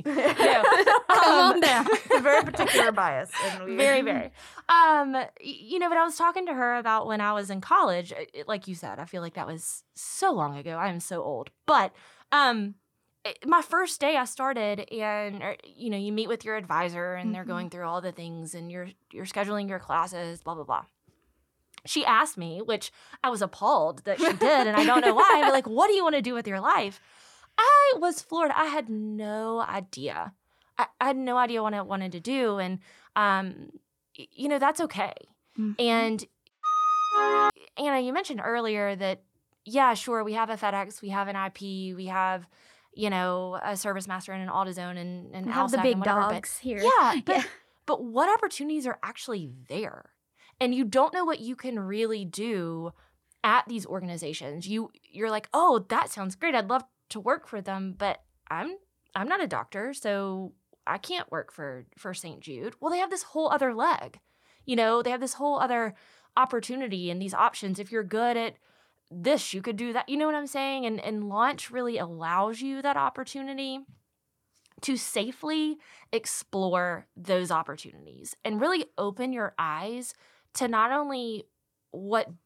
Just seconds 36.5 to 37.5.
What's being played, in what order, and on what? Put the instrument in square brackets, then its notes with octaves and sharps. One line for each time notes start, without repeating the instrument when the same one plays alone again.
[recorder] D#6
[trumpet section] C#4 F4 G#4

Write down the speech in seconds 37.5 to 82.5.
Anna, you mentioned earlier that yeah, sure, we have a FedEx, we have an IP, we have you know a ServiceMaster and an AutoZone and and We have the big and whatever, but- dogs here. yeah, but Yeah. but what opportunities are actually there? And you don't know what you can really do at these organizations. You you're like, "Oh, that sounds great. I'd love to work for them, but I'm I'm not a doctor, so I can't work for for St. Jude." Well, they have this whole other leg. You know, they have this whole other opportunity and these options. If you're good at this, you could do that. You know what I'm saying? And and launch really allows you that opportunity to safely explore those opportunities and really open your eyes to not only what